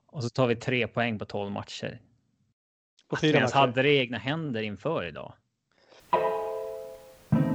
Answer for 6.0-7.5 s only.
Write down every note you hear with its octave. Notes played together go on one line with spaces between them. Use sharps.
A4 C5 D#5 E5 G#5 B5
D#3 A3 B3 C4 D#4